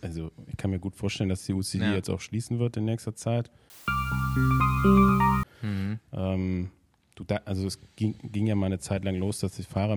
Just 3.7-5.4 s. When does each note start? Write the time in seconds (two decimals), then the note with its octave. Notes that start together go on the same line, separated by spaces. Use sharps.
3.88 C2 D6 F6
4.12 C2
4.36 C3
4.51 D6
4.60 C2 C6 D#6
4.84 G3
4.97 D6
5.08 C2 D#6
5.20 A#5 D6